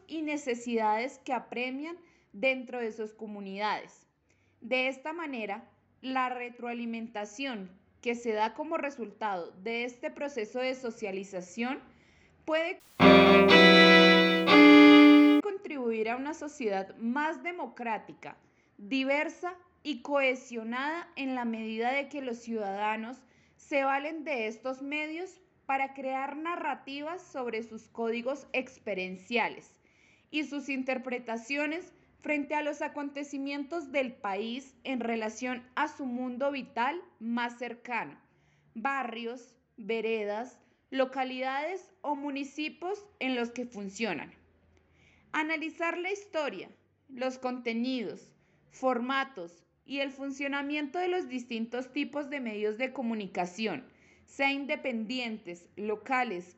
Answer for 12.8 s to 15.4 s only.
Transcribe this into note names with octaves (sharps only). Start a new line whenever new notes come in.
F2 G3
F#3 E4 B4
D4 G#4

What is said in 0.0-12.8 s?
y necesidades que apremian dentro de sus comunidades. De esta manera, la retroalimentación que se da como resultado de este proceso de socialización puede